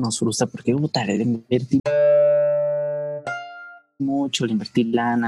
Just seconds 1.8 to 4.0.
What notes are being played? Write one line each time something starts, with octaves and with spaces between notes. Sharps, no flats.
D3
F5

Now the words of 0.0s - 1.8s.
nos frustra porque, puta, le invertí